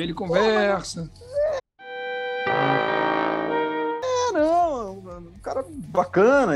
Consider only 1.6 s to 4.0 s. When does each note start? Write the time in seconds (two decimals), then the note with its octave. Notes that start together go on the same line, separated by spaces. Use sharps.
1.85 B4 G5
2.47 A1 C#3 G4
2.88 D#4
3.49 A#4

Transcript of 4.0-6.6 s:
não, um cara bacana